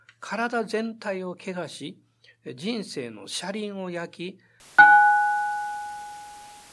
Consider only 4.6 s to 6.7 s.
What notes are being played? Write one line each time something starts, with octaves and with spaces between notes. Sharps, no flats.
G#5 F#6